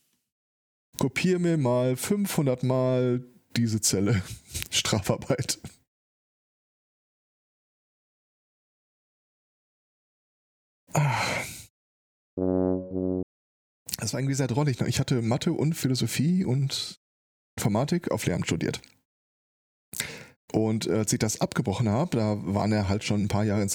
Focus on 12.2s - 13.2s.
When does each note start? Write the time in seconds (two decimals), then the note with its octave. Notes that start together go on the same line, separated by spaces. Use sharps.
12.37 F#2
12.91 F#2